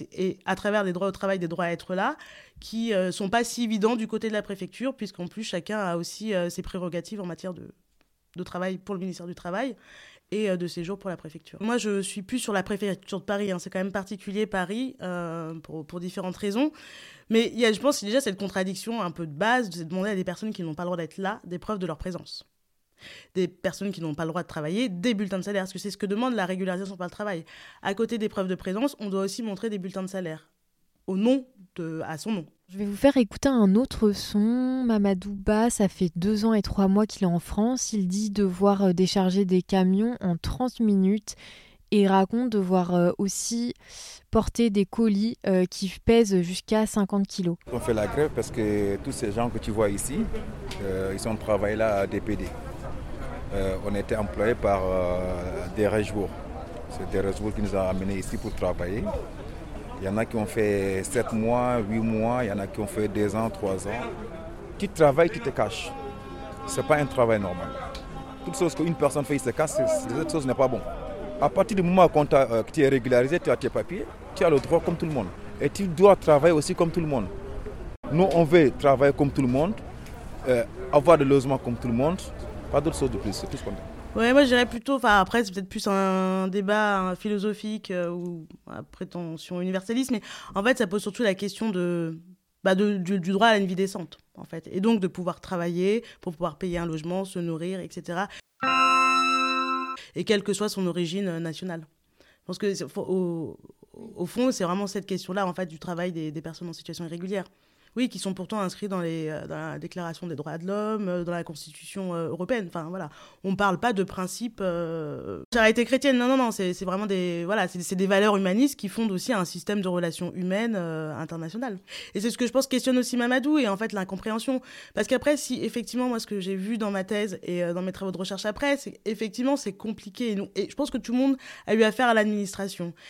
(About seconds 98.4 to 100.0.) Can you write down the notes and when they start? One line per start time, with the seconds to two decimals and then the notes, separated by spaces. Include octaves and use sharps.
98.63 C4 F4 E6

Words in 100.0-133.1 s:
Et quelle que soit son origine nationale. Je pense que au, fond c'est vraiment cette question-là en fait du travail des personnes en situation irrégulière oui, qui sont pourtant inscrits dans, les, dans la Déclaration des droits de l'homme, dans la Constitution européenne. Enfin, voilà. On ne parle pas de principes euh, charité chrétienne. Non, non, non. C'est vraiment des, voilà, c'est des valeurs humanistes qui fondent aussi un système de relations humaines euh, internationales. Et c'est ce que je pense questionne aussi Mamadou et en fait l'incompréhension. Parce qu'après, si effectivement, moi, ce que j'ai vu dans ma thèse et euh, dans mes travaux de recherche après, c'est effectivement, c'est compliqué. Et, et je pense que tout le monde a eu affaire à l'administration.